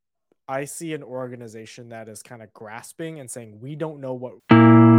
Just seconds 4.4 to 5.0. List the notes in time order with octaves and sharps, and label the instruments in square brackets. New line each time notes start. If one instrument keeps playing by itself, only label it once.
[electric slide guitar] A#2 A#3 E4